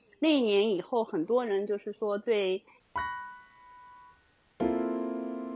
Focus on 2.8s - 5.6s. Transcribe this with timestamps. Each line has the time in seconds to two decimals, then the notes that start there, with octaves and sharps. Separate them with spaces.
2.96 B5 C#6 F#6 A#6
4.60 A#3 C4 E4 F4 A4